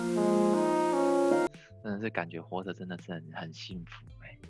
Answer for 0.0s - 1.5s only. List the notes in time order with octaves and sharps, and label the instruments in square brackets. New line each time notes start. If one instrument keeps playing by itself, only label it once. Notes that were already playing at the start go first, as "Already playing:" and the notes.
Already playing: [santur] F3 A#3 F4 C5
[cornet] G#3
D#4
C#4
[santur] D#4 A#4 F5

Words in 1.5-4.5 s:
真的是感觉活着真的是很很幸福哎。